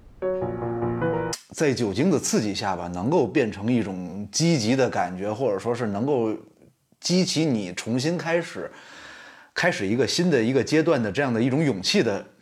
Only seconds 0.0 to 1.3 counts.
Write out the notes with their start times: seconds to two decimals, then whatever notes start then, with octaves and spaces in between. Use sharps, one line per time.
0.22 F#3 C#5
0.41 A#1
0.62 A#2
0.82 A#1
1.01 E3 B4
1.13 A#4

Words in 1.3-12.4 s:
在酒精的刺激下吧，能够变成一种积极的感觉，或者说是能够。激起你重新开始，开始一个新的一个阶段的这样的一种勇气的